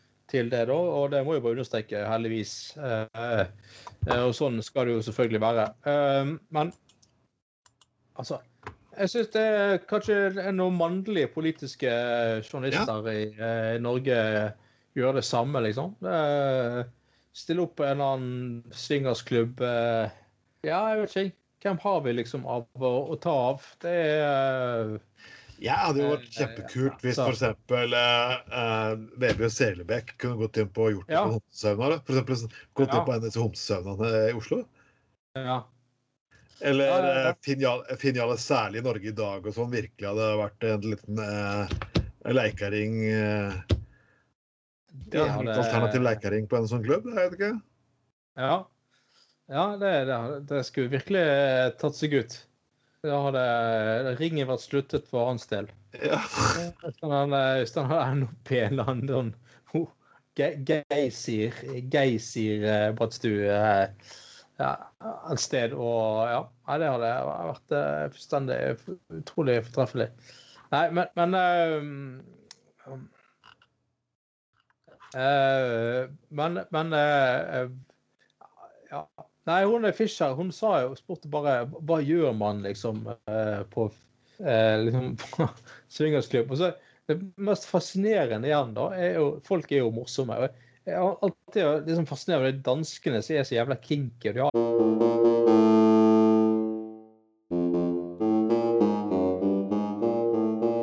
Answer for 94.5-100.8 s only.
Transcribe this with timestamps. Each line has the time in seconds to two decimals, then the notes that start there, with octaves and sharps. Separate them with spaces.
94.55 A#2
94.78 A2
95.00 A#2
95.24 A#2
95.46 A2
97.51 F2
97.73 F2
98.20 A2
98.50 A#2
98.80 G#2
99.11 F#2
99.41 G2
99.71 G#2
100.01 A#2
100.33 A2
100.62 A#2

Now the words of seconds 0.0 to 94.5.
til det, da, og det må jeg bare understreke, heldigvis. Eh, og sånn skal det jo selvfølgelig være. Men altså Jeg syns det er kanskje noen mannlige politiske journalister i i, Norge gjør det samme, liksom. Stille opp på en eller annen swingersklubb. ja, jeg vet ikke. Hvem har vi liksom av å, å ta av? Det er Jeg hadde jo vært Eh, kjempekult hvis f.eks. Uh, Vebjørn Selebekk kunne gått inn på og gjort det Ja. på da. For eksempel sånn, gått Ja. inn på en av disse homsesøvnene i Oslo. Ja. Eller Ja, ja, ja. Finjale særlig i Norge i dag og sånn virkelig hadde vært en liten uh, Leikaring eh, Det ja, hadde- Alternativ leikaring på en sånn klubb? Jeg vet ikke. Ja, ja det, det, det skulle virkelig eh, tatt seg ut. Da hadde ringen vært sluttet for hans del. Ja. Hvis han hadde endt opp i en eller annen oh, ge- geysir, geysir-badstue eh, ja, et sted. Og ja, det hadde vært eh, fullstendig utrolig fortreffelig. Nei, men, men eh, eh, Men, men eh, ja. Nei, hun er Fischer, hun sa jo, spurte bare hva gjør man liksom eh, på eh, liksom swingersklubb. Og så det mest fascinerende igjen, da, er jo Folk er jo morsomme. Jeg har alltid liksom fascinert over danskene som er så jævla kinky, og de har